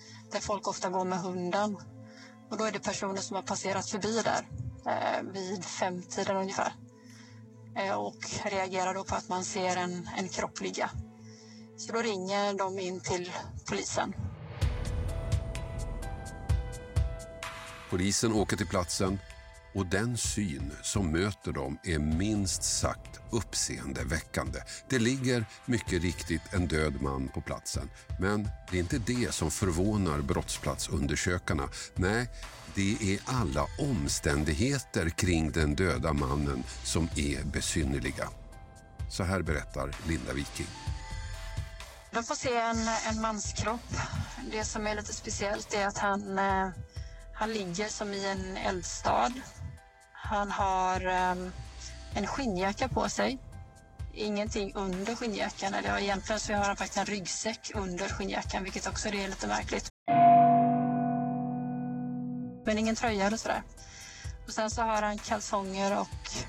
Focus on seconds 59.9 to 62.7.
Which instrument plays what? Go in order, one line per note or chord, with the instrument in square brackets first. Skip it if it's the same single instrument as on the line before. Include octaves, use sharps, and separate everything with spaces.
[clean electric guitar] B1 D3 B3 D4 F5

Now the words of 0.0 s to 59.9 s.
Där folk ofta går med hunden. Och då är det personer som har passerat förbi där eh, vid femtiden ungefär. Eh, och reagerar då på att man ser en, en kropp ligga. Så då ringer de in till polisen. Polisen åker till platsen och den syn som möter dem är minst sagt uppseendeväckande. Det ligger mycket riktigt en död man på platsen. Men det är inte det som förvånar brottsplatsundersökarna. Nej, det är alla omständigheter kring den döda mannen som är besynnerliga. Så här berättar Linda Viking. De får se en, en manskropp. Det som är lite speciellt är att han, eh, han ligger som i en eldstad. Han har eh, en skinnjacka på sig. Ingenting under skinnjackan. Eller egentligen så har han faktiskt en ryggsäck under skinnjackan, vilket också är lite märkligt.